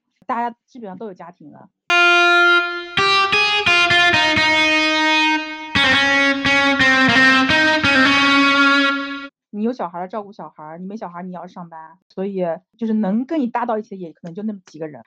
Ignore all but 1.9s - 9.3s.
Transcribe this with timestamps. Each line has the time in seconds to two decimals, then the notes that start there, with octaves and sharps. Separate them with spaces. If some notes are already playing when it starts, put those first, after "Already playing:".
Already playing: F4
2.98 G4
3.33 G#4
3.67 F4
3.91 F4
4.14 D#4
4.37 D#4
5.76 C#4
5.84 C4
5.92 C#4
6.46 C#4
6.81 C4
7.09 A#3
7.15 C4
7.50 D#4
7.84 C#4
7.95 C4
8.05 C#4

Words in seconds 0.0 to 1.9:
大家基本上都有家庭了。